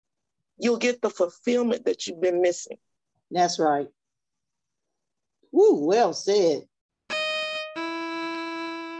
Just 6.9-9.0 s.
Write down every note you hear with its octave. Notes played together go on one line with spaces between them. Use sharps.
D#5
E4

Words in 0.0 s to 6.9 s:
you'll get the fulfillment that you've been missing. That's right. Woo, well said.